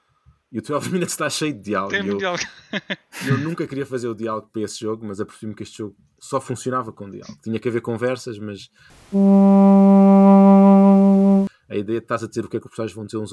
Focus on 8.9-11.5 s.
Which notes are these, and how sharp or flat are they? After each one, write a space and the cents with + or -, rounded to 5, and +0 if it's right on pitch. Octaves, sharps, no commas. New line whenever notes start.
G3 +0